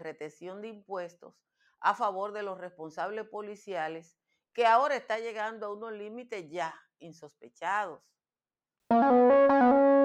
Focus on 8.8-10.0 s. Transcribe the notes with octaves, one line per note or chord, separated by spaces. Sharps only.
A#3
C#4
B3
C#4
C#4
B3
C#4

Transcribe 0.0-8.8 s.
retención de impuestos a favor de los responsables policiales, que ahora está llegando a unos límites ya insospechados.